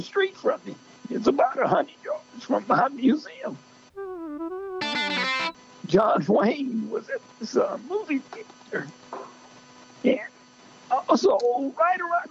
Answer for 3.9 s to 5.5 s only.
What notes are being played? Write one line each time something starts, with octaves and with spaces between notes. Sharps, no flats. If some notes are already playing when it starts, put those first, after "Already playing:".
G4
F#4
E4
D4
E4
F#4
G4
F#4
A3 D4
B3 D4
G3
D4
F#3 B3
C4
E4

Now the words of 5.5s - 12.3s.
John Wayne was at this uh, movie theater, and also right around